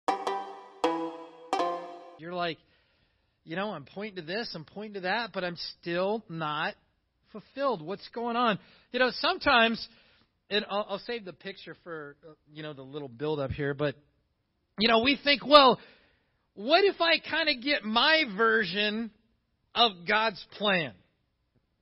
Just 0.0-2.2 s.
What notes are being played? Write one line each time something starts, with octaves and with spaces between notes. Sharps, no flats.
G3 G4
G3 G4
E3 E4
G4
F3 F4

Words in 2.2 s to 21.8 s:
You're like, you know, I'm pointing to this, I'm pointing to that, but I'm still not fulfilled. What's going on? You know, sometimes, and I'll, I'll save the picture for, uh, you know, the little build up here, but, you know, we think, well, what if I kind of get my version of God's plan?